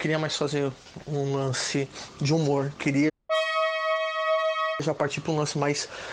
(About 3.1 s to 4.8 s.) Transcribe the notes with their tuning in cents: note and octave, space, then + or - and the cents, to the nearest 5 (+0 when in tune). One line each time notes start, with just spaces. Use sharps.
D#5 +35 C#6 +0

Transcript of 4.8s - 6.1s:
já partir para um lance mais